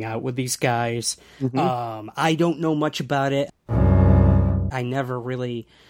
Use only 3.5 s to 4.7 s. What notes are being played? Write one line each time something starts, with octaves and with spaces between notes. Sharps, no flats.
C2 F#2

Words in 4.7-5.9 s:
I never really,